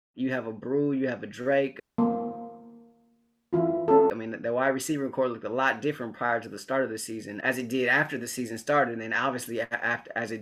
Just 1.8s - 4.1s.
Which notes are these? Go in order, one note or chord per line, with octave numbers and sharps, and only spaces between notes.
A#3
E3 E4 F4
C#4 A4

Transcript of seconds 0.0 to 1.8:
you have a Bru, you have a Drake.